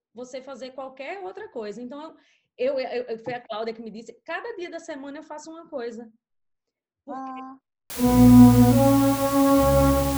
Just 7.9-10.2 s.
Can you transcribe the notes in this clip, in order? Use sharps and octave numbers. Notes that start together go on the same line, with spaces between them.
A#1 A#2 B3
C#4
C#2 C#3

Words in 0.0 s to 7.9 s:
você fazer qualquer outra coisa. Então, eu, eu, eu- foi a Cláudia que me disse, cada dia da semana eu faço uma coisa. Porque ah,